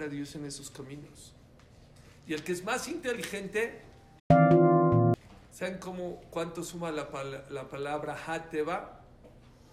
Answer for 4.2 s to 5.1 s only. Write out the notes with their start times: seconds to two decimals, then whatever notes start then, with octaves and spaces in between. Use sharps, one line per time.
4.30 D#3 E3 C4 D5 F5
4.51 F4
4.92 A#2